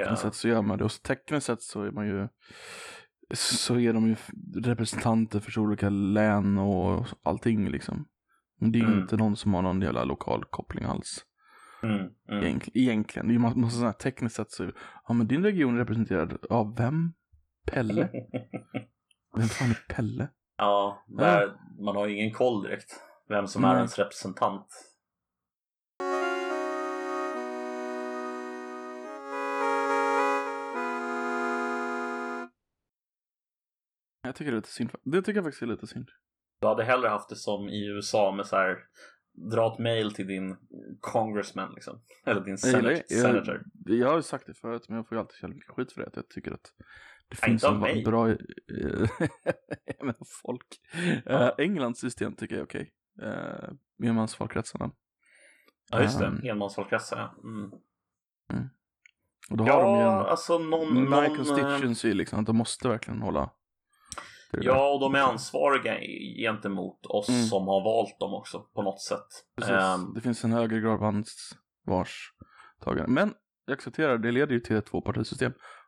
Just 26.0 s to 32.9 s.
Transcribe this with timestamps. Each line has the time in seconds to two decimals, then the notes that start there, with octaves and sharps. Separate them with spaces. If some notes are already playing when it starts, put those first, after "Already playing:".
Already playing: C#4 F#4
26.12 D#5
26.21 F4 F5
26.49 D#4 D#5
27.34 B3 F#4
29.04 C#4 G#4
29.32 B4
29.60 A#4
29.89 A#4
30.17 B4
30.45 A#4
30.73 B3 F4 G#4 B4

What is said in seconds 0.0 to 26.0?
Tekniskt sett så gör man det. Och tekniskt sett så är man ju så är de ju representanter för så olika län och allting liksom. Men det är ju Mm. inte någon som har någon jävla lokal koppling alls. Mm, mm. Egent- Egentligen. Det är ju massa, massa sådana här tekniskt sett så, ja men din region är representerad av vem? Pelle? Vem fan är Pelle? Ja, där, man har ju ingen koll direkt. Vem som är Nej. ens representant.